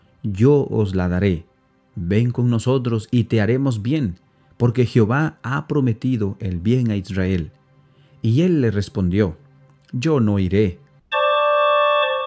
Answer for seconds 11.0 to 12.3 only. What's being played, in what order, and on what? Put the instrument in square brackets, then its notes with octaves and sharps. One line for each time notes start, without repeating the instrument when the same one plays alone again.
[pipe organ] C5 D5 A5 C#6 D6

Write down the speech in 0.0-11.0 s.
yo os la daré. Ven con nosotros y te haremos bien, porque Jehová ha prometido el bien a Israel. Y él le respondió, Yo no iré,